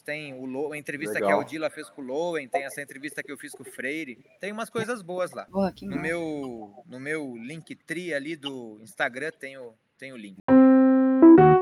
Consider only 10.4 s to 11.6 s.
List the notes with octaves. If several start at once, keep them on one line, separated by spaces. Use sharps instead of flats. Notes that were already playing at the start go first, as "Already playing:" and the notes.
C4
E4
D#2 F#4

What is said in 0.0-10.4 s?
Tem o Lo, a entrevista que a Legal. Odila fez com o Lowen. Tem essa entrevista que eu fiz com o Freire. Tem umas coisas boas lá. Que No massa. meu, no meu Linktree ali do Instagram tem o, tem o link.